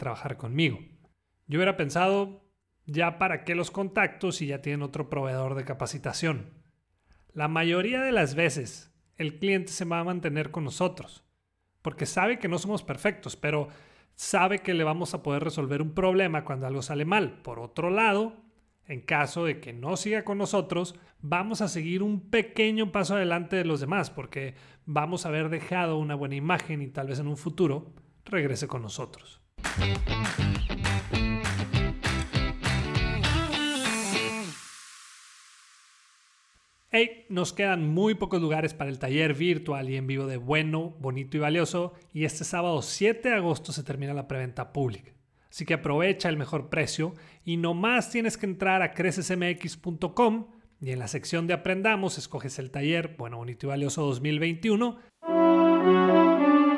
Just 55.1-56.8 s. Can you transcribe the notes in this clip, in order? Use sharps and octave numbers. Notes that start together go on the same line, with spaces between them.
F#3 C#4 E4
F#3 F#4
E4
D4